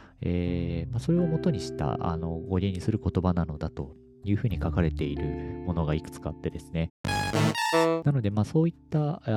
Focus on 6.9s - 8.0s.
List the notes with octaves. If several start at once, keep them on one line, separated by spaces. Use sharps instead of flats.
G1 G#5
A2 D#3 A3
A5 A#5
E3